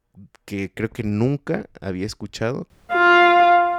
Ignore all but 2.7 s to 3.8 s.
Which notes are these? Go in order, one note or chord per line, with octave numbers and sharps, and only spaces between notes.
F4 F5